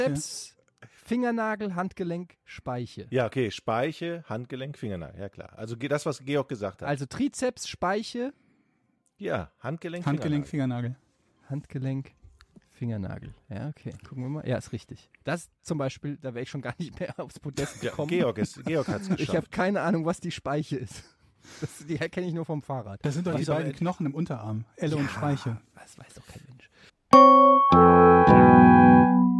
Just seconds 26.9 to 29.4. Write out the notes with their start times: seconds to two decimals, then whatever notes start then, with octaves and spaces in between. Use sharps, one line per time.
27.13 C4 C#5 C#6
27.72 F2 A4 B4 G5 G#5 E6
28.27 E2 G#2 B2 F#3 B3 B5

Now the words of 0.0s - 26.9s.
Trizeps, Fingernagel, Handgelenk, Speiche. Ja, okay, Speiche, Handgelenk, Fingernagel, ja klar. Also das, was Georg gesagt hat. Also Trizeps, Speiche, ja, Handgelenk, Handgelenk, Fingernagel. Fingernagel. Handgelenk, Fingernagel. Ja, okay. Gucken wir mal. Ja, ist richtig. Das zum Beispiel, da wäre ich schon gar nicht mehr aufs Podest Ja, gekommen. Georg, ist, Georg hat's ich habe geschafft. keine Ahnung, was die Speiche ist. Das, die kenne ich nur vom Fahrrad. Das sind doch Was die beiden Knochen im Unterarm. Elle und Speiche. Das weiß doch kein Mensch.